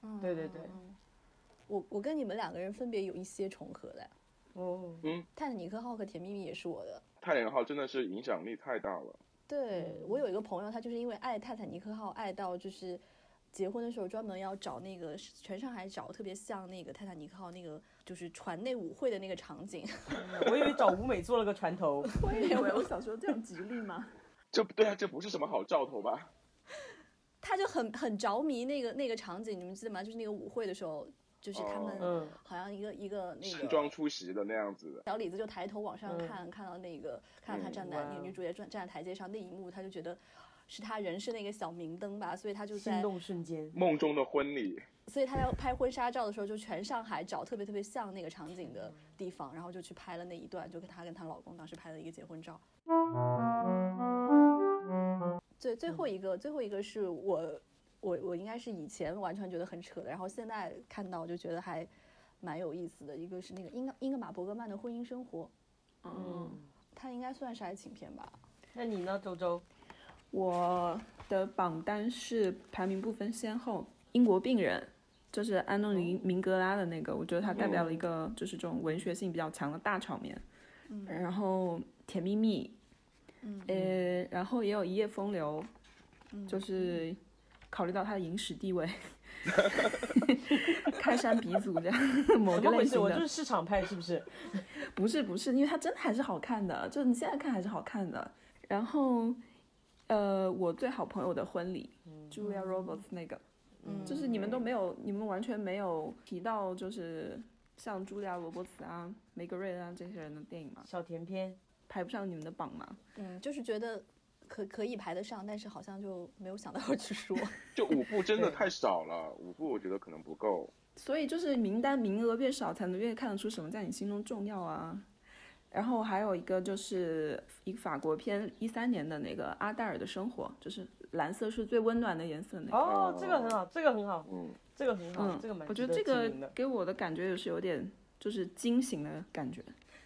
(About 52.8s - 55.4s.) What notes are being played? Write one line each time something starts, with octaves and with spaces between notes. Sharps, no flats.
E4
B2
A#3
F#3
B3
D4
G4
F#3
F3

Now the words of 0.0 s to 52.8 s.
对对对，我我跟你们两个人分别有一些重合的，哦，《嗯泰坦尼克号》和《甜蜜蜜》也是我的。泰坦尼克号真的是影响力太大了。对我有一个朋友，他就是因为爱泰坦尼克号爱到就是结婚的时候专门要找那个全上海找特别像那个泰坦尼克号那个就是船内舞会的那个场景，我以为找舞美做了个船头， 我以为我小时候这样吉利吗？这不对啊，这不是什么好兆头吧？他就很很着迷那个那个场景，你们记得吗？就是那个舞会的时候，就是他们嗯好像一个一个那个盛装出席的那样子的。小李子就抬头往上看，看到那个看到他站在、哇那个女主角站站在台阶上那一幕，他就觉得是他人生的一个小明灯吧，所以他就在心动瞬间。梦中的婚礼，所以他要拍婚纱照的时候，就全上海找特别特别像那个场景的地方，然后就去拍了那一段，就跟她跟她老公当时拍了一个结婚照。